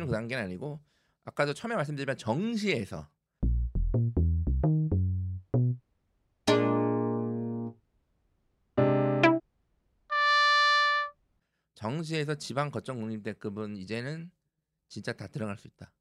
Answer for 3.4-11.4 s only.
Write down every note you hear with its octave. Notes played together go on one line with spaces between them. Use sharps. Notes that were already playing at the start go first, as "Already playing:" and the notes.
A#1
E1
A#2
E2
C2
D#3
F#2
B2
A#2 G#3 D4
C3 G#3 D4
E4
D5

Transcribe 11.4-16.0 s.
정시에서 지방 거점 국립대급은 이제는 진짜 다 들어갈 수 있다.